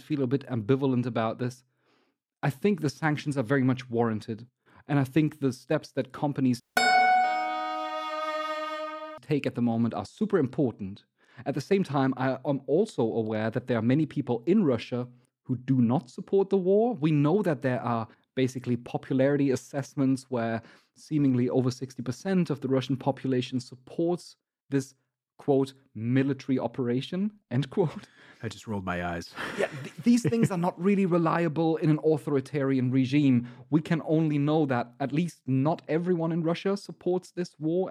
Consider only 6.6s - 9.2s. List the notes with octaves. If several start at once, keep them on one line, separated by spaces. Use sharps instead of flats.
F#5
D#4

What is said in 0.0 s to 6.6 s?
feel a bit ambivalent about this. I think the sanctions are very much warranted. And I think the steps that companies